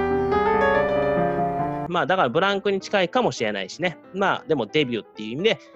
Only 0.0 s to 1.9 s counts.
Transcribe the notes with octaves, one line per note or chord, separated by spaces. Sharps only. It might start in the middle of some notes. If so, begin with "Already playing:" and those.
Already playing: E2 G4
C3
C2 G#4
A4
C2
C#5
C#3 D5
D5
C#3
D5
F3
F3
D3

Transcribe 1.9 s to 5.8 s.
まあ、だからブランクに近いかもしれないしね。まあ、でもデビューっていう意味で